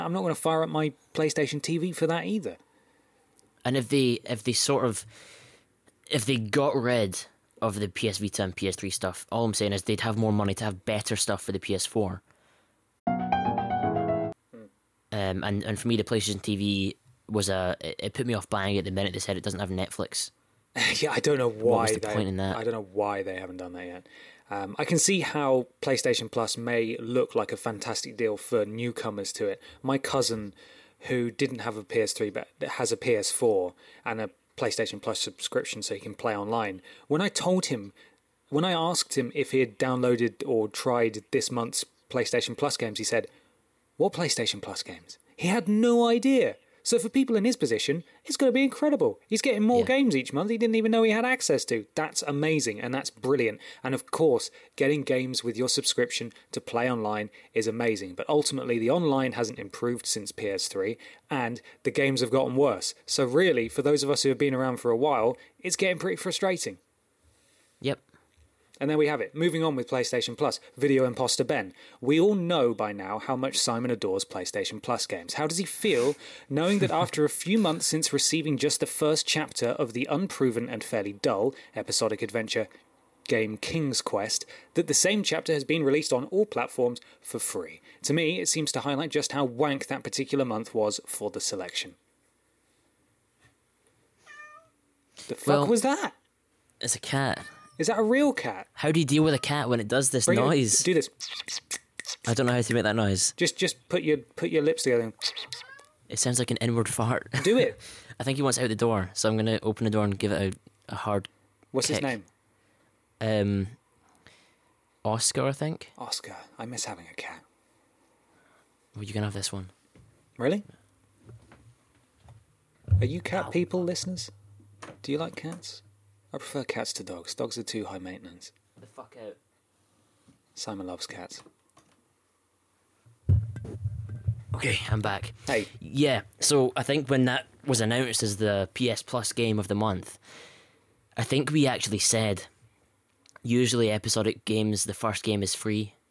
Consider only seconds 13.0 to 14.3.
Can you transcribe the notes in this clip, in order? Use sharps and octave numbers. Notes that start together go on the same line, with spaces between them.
B2 F#3 F5
F#5
G5
A#2 G3 G#5
G5
F#5
A2 E3 G#3 F#5
F5
E5